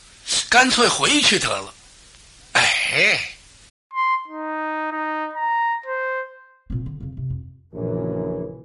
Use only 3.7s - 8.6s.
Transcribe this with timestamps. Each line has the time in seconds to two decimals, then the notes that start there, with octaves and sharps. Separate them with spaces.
3.94 C6
4.28 D#4
4.92 D#4
5.35 A#5
5.86 C5
6.70 A#2 C4
6.86 D3
7.00 F2 C#3
7.17 C3
7.30 F2
7.73 A#1 F#2 A#2 C#3 E3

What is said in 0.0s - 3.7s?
干脆回去得了。哎。